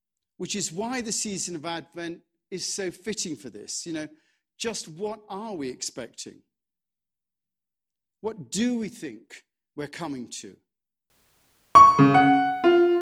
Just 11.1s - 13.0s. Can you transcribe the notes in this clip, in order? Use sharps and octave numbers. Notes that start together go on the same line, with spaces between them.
C#6
C#3
F#5
F4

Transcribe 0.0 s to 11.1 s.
which is why the season of Advent is so fitting for this. You know, just what are we expecting? What do we think we're coming to?